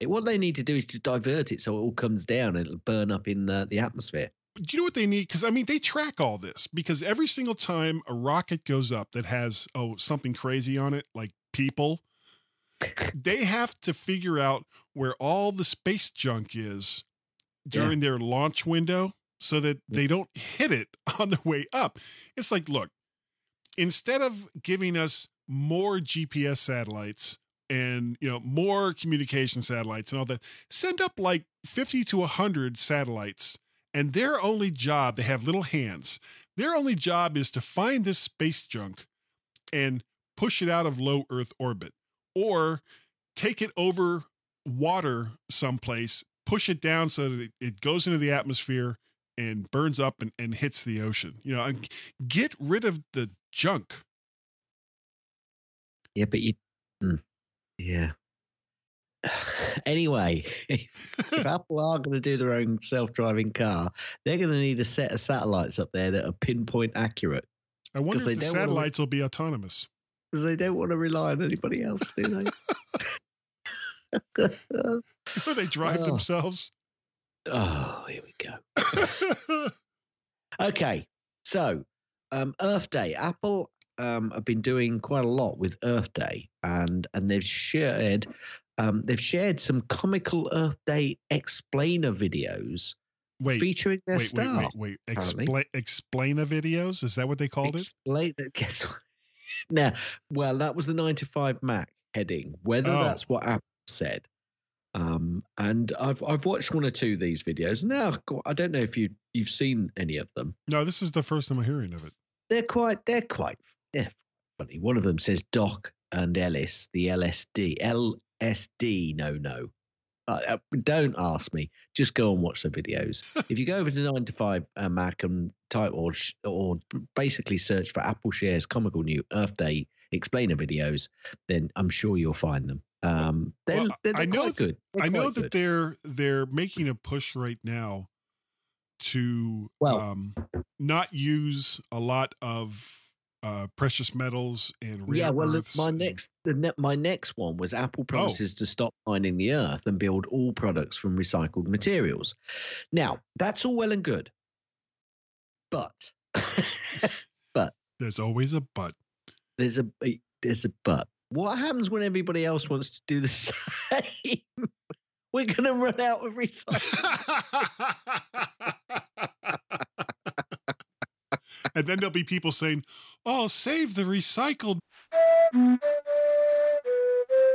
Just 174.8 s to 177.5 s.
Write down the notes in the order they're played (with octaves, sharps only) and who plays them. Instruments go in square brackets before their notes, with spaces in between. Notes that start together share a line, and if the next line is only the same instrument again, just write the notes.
[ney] E5
B3
D5
D5
B4
C5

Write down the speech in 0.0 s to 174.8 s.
it, what they need to do is to divert it so it all comes down and it'll burn up in the, the atmosphere. Do you know what they need? Because I mean, they track all this because every single time a rocket goes up that has oh something crazy on it, like people, they have to figure out where all the space junk is during their launch window so that they don't hit it on the way up. It's like, look, instead of giving us more GPS satellites and you know more communication satellites and all that, send up like 50 to 100 satellites and their only job they have little hands. Their only job is to find this space junk and push it out of low earth orbit or take it over water someplace, push it down so that it, it goes into the atmosphere and burns up and, and hits the ocean. You know, get rid of the junk. Yeah, but you, mm, yeah. anyway, if, if Apple are going to do their own self-driving car, they're going to need a set of satellites up there that are pinpoint accurate I wonder if they the satellites will be autonomous. because they don't want to rely on anybody else, do they? Or they drive Oh. themselves. Oh, here we go. Okay, so um, Earth Day. Apple um, have been doing quite a lot with Earth Day, and and they've shared um, they've shared some comical Earth Day explainer videos wait, featuring their wait, wait, staff. wait, wait. apparently. Explain, explain the videos. Is that what they called it? Explain that. Guess what? Now, well, that was the nine to five Mac heading. Whether Oh. that's what Apple said, um, and I've I've watched one or two of these videos. Now, I don't know if you you've seen any of them. No, this is the first time I'm hearing of it. they're quite they're quite funny. One of them says Doc and Ellis, the LSD LSD. No, no, uh, uh, don't ask me. Just go and watch the videos. if you go over to nine to five uh, Mac and type or or basically search for Apple shares comical new Earth Day explainer videos, then I'm sure you'll find them. Um, they're, Well, they're, they're I know quite good. They're I know that good. they're they're making a push right now to Well- um, not use a lot of uh, precious metals and yeah, well, earths my next the ne- my next one was Apple promises to stop mining the earth and build all products from recycled materials. Now, that's all well and good, but but There's always a but. there's a there's a but. What happens when everybody else wants to do the same? We're going to run out of recycled. and then there'll be people saying, "Oh, save the recycled